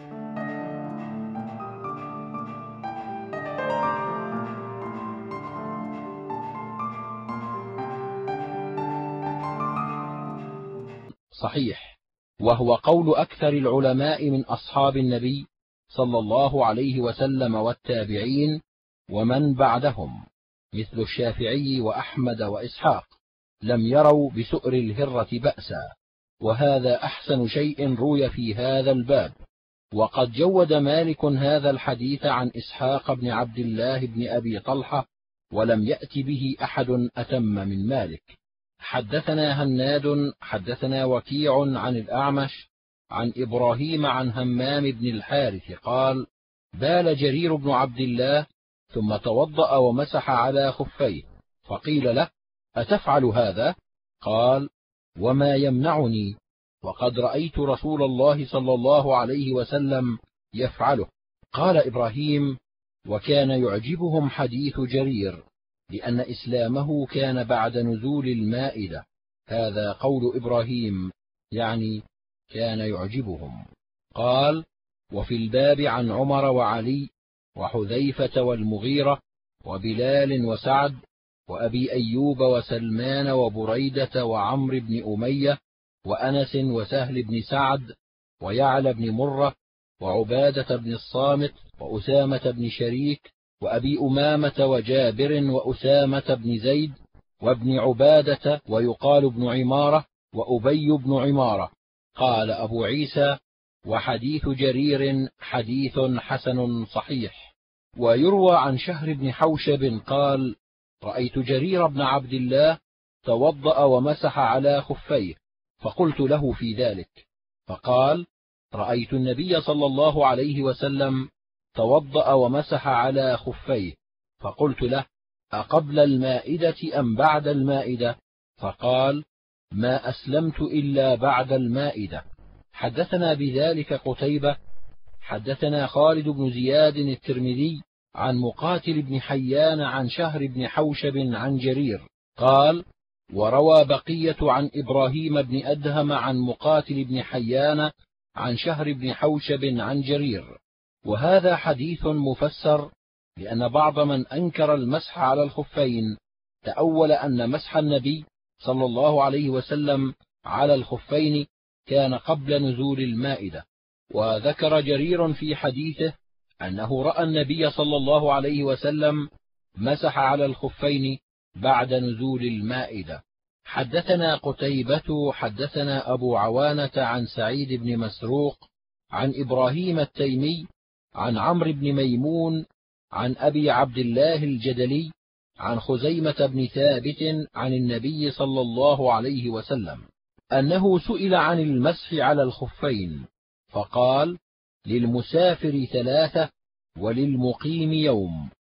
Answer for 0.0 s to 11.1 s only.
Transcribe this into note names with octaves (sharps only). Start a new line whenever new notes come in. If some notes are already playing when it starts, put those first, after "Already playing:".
Already playing: D3
A3
D3 D#5
F3 A3
A2
A3
A#2 G5
G3 D#6
D3 D6
A3
A#2 D6
A3
A2 G5
G3
D3 D#5
D5
A3 C5
A#5
C3 D6
F3 A3
A#2 D6
G3
A2 C6
G3
D3 C6
C6
F3 A3
D3
G3
A#2 A5
A3 C6
A#2 D6
A3
A#2 C6
G3
C3 G5
G3
D3 G5
G3
D3 A5
G3
G5
D3 A5
C6
A3
D6
D3 D#6
F3 A3
C3
G3
A#2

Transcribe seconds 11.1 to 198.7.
صحيح وهو قول أكثر العلماء من أصحاب النبي صلى الله عليه وسلم والتابعين ومن بعدهم مثل الشافعي وأحمد وإسحاق. لم يروا بسؤر الهرة بأسا. وهذا أحسن شيء روي في هذا الباب. وقد جود مالك هذا الحديث عن إسحاق بن عبد الله بن أبي طلحة ولم يأت به أحد أتم من مالك. حدثنا هناد حدثنا وكيع عن الأعمش عن إبراهيم عن همام بن الحارث قال بال جرير بن عبد الله ثم توضأ ومسح على خفيه فقيل له أتفعل هذا؟ قال وما يمنعني وقد رأيت رسول الله صلى الله عليه وسلم يفعله. قال إبراهيم وكان يعجبهم حديث جرير لأن إسلامه كان بعد نزول المائدة. هذا قول إبراهيم يعني كان يعجبهم. قال وفي الباب عن عمر وعلي وحذيفة والمغيرة وبلال وسعد وأبي أيوب وسلمان وبريدة وعمرو بن أمية وأنس وسهل بن سعد ويعلى بن مرة وعبادة بن الصامت وأسامة بن شريك وأبي أمامة وجابر وأسامة بن زيد وابن عبادة ويقال ابن عمارة وأبي بن عمارة. قال أبو عيسى وحديث جرير حديث حسن صحيح. ويروى عن شهر بن حوشب قال رأيت جرير بن عبد الله توضأ ومسح على خفيه فقلت له في ذلك. فقال رأيت النبي صلى الله عليه وسلم توضأ ومسح على خفيه فقلت له أقبل المائدة أم بعد المائدة؟ فقال ما أسلمت إلا بعد المائدة. حدثنا بذلك قتيبة حدثنا خالد بن زياد الترمذي عن مقاتل بن حيان عن شهر بن حوشب عن جرير. قال وروى بقية عن إبراهيم بن أدهم عن مقاتل بن حيان عن شهر بن حوشب عن جرير. وهذا حديث مفسر لأن بعض من أنكر المسح على الخفين. تأول أن مسح النبي صلى الله عليه وسلم على الخفين كان قبل نزول المائدة. وذكر جرير في حديثه أنه رأى النبي صلى الله عليه وسلم مسح على الخفين بعد نزول المائدة. حدثنا قتيبة حدثنا أبو عوانة عن سعيد بن مسروق عن إبراهيم التيمي عن عمرو بن ميمون عن أبي عبد الله الجدلي عن خزيمة بن ثابت عن النبي صلى الله عليه وسلم أنه سئل عن المسح على الخفين فقال للمسافر ثلاثة وللمقيم يوم.